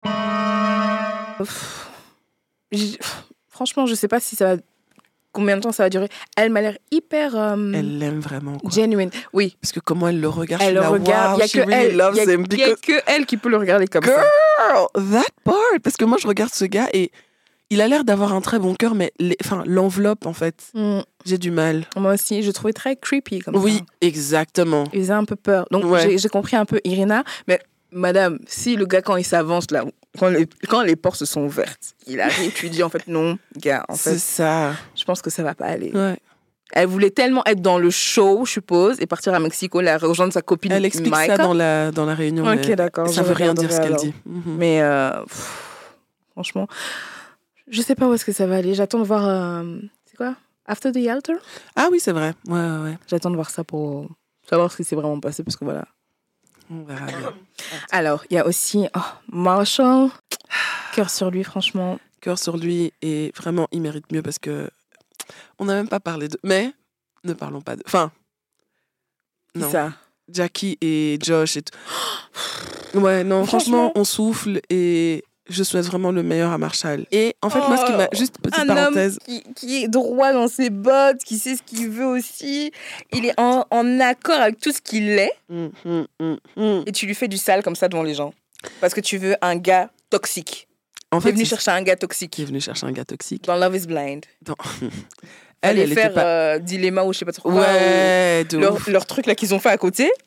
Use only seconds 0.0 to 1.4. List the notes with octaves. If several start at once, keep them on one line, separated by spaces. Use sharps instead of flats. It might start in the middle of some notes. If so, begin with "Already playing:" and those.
G#3 A3 D#5 B5